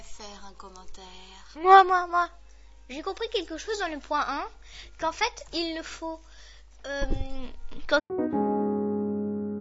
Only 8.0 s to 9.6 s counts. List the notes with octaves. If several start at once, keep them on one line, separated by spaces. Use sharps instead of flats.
F#4
B3 D#4
G#3 C#4